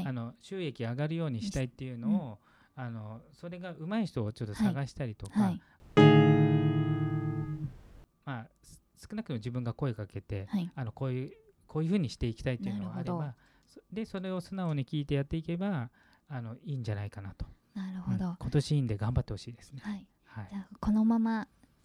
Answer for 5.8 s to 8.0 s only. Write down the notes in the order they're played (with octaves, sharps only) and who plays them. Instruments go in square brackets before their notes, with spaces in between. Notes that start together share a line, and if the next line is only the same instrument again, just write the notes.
[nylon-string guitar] A2 F5 [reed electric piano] D3 D#3 D#4 [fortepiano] G#4